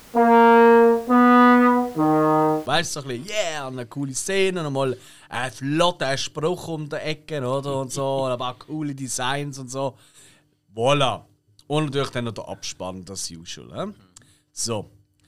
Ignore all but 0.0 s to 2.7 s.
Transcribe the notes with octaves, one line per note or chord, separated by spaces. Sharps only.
A#3
B3
D#3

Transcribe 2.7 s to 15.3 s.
Weißt du, so ein bisschen, yeah, eine coole Szene und mal einen flotten Spruch um die Ecke, oder? Und so, und ein paar coole Designs und so. Voilà. Und natürlich dann noch der Abspann, das usual. He? So.